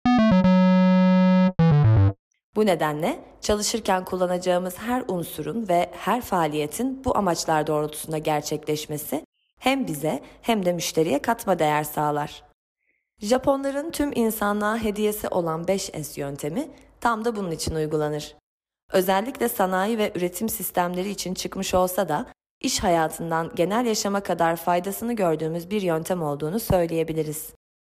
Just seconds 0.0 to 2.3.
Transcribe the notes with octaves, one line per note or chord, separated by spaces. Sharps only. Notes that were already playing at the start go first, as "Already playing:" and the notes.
B3
A3
F#3
F#3
E3
D3
A2
G2